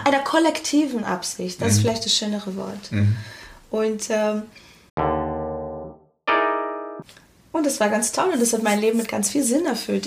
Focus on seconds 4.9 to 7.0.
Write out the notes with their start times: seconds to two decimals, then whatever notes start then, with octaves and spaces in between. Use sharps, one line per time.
4.97 D#2 D3
6.28 D#4 E4 G#4 A#4 D5 D#5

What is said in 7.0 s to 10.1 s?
und das war ganz toll und das hat mein Leben mit ganz viel Sinn erfüllt.